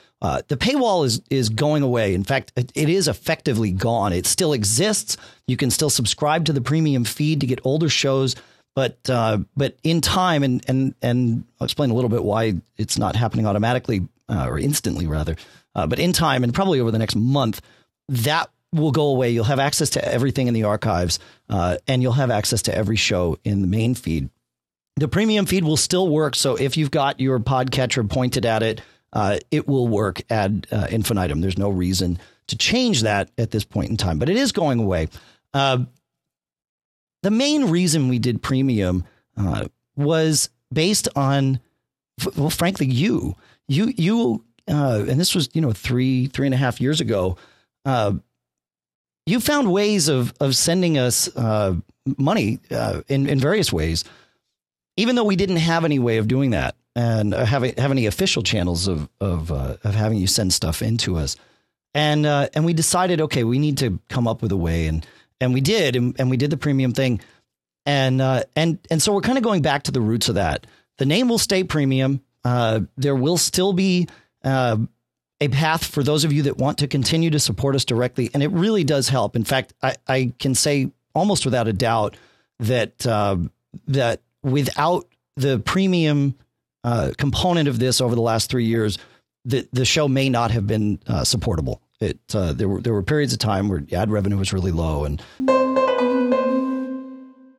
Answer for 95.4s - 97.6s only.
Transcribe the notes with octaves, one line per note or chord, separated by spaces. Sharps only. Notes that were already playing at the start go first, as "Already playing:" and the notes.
Already playing: C4
C5
C5
B4
B3 B4
C4
B3
A#3 C5
C4